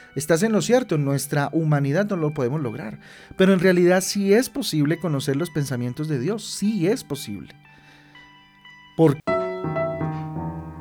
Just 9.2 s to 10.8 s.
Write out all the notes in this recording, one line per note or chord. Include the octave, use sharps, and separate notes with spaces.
F#3 E5
D#3
E5
D#3
E2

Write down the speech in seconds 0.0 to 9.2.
estás en lo cierto, en nuestra humanidad no lo podemos lograr, pero en realidad sí es posible conocer los pensamientos de Dios, sí es posible. ¿Por